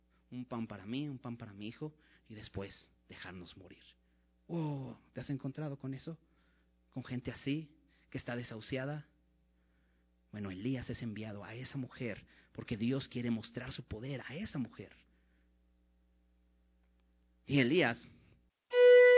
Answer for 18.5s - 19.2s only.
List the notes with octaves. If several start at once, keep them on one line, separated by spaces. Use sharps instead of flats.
B4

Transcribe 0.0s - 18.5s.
un pan para mí, un pan para mi hijo y después dejarnos morir. Oh, ¿te has encontrado con eso? ¿Con gente así, que está desahuciada? Bueno, Elías es enviado a esa mujer porque Dios quiere mostrar su poder a esa mujer. Y Elías,